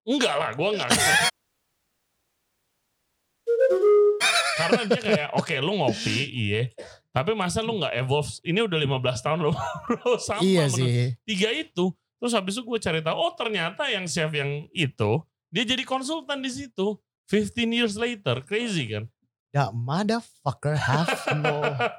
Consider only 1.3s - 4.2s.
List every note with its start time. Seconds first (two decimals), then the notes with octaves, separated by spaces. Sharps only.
3.47 A#4
3.59 C5
3.70 F#4
3.81 G#4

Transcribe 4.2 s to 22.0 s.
Karena dia kayak oke lu ngopi iya. Tapi masa lu nggak evolve? Ini udah 15 tahun lo sama Iya menurut- sih. tiga itu. Terus habis itu gue cari tahu oh ternyata yang chef yang itu dia jadi konsultan di situ. 15 years later. Crazy kan? The motherfucker have no no,